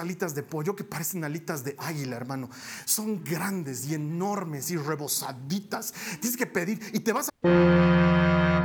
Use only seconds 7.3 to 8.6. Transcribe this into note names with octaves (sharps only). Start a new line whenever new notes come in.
E2 D#3 F3 D#5